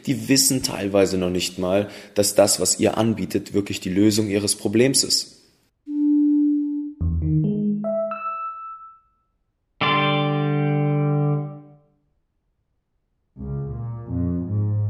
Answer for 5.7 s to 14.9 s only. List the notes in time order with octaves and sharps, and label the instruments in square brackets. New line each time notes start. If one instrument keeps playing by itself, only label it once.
[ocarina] D4
[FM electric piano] E2
D#3
G#3
E5
E6
[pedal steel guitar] D3 G3 G4 D5 C6
[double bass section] C#2
A#2
F2
G#2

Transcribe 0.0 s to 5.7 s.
Die wissen teilweise noch nicht mal, dass das, was ihr anbietet, wirklich die Lösung ihres Problems ist.